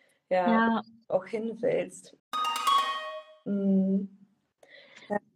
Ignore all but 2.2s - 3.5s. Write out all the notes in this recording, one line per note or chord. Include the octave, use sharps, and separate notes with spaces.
D#6
A#5
D#6
C#6
D#5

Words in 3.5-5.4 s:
Mhm.